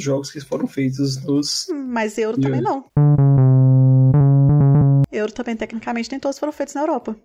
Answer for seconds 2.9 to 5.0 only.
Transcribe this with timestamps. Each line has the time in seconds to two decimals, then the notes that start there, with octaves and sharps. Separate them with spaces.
2.97 D3
3.18 C#3
3.38 C3
4.14 D3
4.21 C#3
4.49 D3
4.60 C#3
4.75 D3
4.81 C#3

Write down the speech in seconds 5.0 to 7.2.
Euro também, tecnicamente, nem todos foram feitos na Europa.